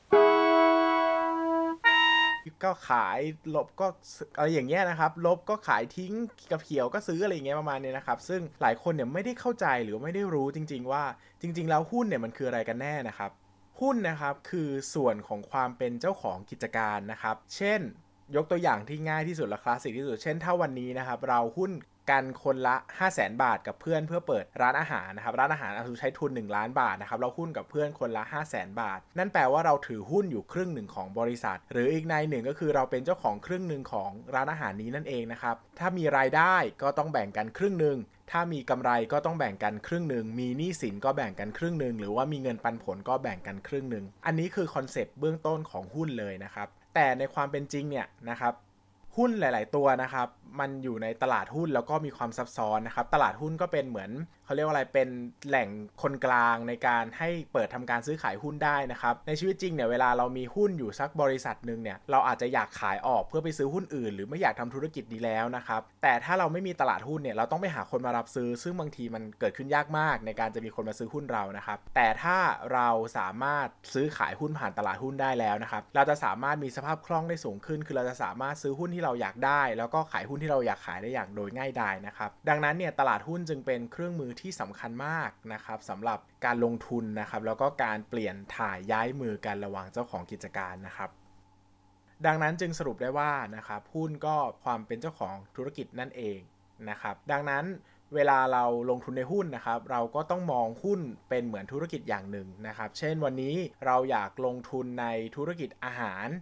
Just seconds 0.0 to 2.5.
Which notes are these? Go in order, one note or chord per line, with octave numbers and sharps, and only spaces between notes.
E4 G#4 E5 F#5 C#6
E4 A#5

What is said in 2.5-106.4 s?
ก็ขายลบก็อะไรอย่างเงี้ยนะครับ ลบก็ขายทิ้งกับเขียวก็ซื้ออะไรอย่างเงี้ยประมาณนี้นะครับ ซึ่งหลายคนเนี่ยไม่ได้เข้าใจหรือไม่ได้รู้จริง ๆ ว่าจริง ๆ แล้วหุ้นเนี่ยมันคืออะไรกันแน่นะครับหุ้นนะครับคือส่วนของความเป็นเจ้าของกิจการนะครับ เช่นยกตัวอย่างที่ง่ายที่สุดและคลาสสิกที่สุด เช่นถ้าวันนี้นะครับ เราหุ้น กันคนละ 5 0 0แสนบาทกับเพื่อนเพื่อเปิดร้านอาหารนะครับร้านอาหารอาจจะใช้ทุน 1 ล้านบาทนะครับเราหุ้นกับเพื่อนคนละ 5 0 0แสนบาท นั่นแปลว่าเราถือหุ้นอยู่ครึ่งหนึ่งของบริษัท หรืออีกในหนึ่งก็คือเราเป็นเจ้าของครึ่งหนึ่งของร้านอาหารนี้นั่นเองนะครับถ้ามีรายได้ก็ต้องแบ่งกันครึ่งหนึ่ง ถ้ามีกำไรก็ต้องแบ่งกันครึ่งหนึ่ง มีหนี้สินก็แบ่งกันครึ่งหนึ่ง หรือว่ามีเงินปันผลก็แบ่งกันครึ่งหนึ่ง อันนี้คือคอนเซปต์เบื้องต้นของหุ้นเลยนะครับ แต่ในความเป็นจริงเนี่ยนะครับหุ้นหลาย ๆ ตัวนะครับมันอยู่ในตลาดหุ้นแล้วก็มีความซับซ้อนนะครับ ตลาดหุ้นก็เป็นเหมือนเขาเรียกว่าอะไรเป็นแหล่งคนกลางในการให้เปิดทำการซื้อขายหุ้นได้นะครับ ในชีวิตจริงเนี่ยเวลาเรามีหุ้นอยู่สักบริษัทหนึ่งเนี่ยเราอาจจะอยากขายออกเพื่อไปซื้อหุ้นอื่น หรือไม่อยากทำธุรกิจดีแล้วนะครับ แต่ถ้าเราไม่มีตลาดหุ้นเนี่ยเราต้องไปหาคนมารับซื้อ ซึ่งบางทีมันเกิดขึ้นยากมากในการจะมีคนมาซื้อหุ้นเรานะครับ แต่ถ้าเราสามารถซื้อขายหุ้นผ่านตลาดหุ้นได้แล้วนะครับ เราจะสามารถมีสภาพคล่องได้สูงขึ้น คือเราจะสามารถซื้อหุ้นที่เราอยากได้ แล้วก็ขายหุ้นที่เราอยากขายได้อย่างโดยง่ายดายนะครับ ดังนั้นเนี่ยตลาดหุ้นจึงเป็นเครื่องมือที่สำคัญมากนะครับสำหรับการลงทุนนะครับ แล้วก็การเปลี่ยนถ่ายย้ายมือกันระหว่างเจ้าของกิจการนะครับดังนั้นจึงสรุปได้ว่านะครับหุ้นก็ความเป็นเจ้าของธุรกิจนั่นเองนะครับ ดังนั้นเวลาเราลงทุนในหุ้นนะครับ เราก็ต้องมองหุ้นเป็นเหมือนธุรกิจอย่างหนึ่งนะครับ เช่นวันนี้เราอยากลงทุนในธุรกิจอาหาร